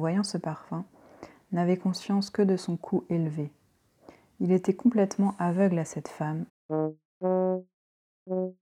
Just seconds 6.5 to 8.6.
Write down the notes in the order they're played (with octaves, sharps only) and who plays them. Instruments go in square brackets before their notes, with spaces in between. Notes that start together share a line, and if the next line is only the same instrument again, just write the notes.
[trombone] D#3
F#3
F#3